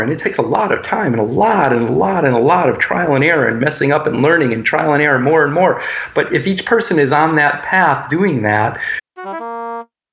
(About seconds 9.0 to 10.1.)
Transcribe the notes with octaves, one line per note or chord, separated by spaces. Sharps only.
F#4
G3
E4
A#3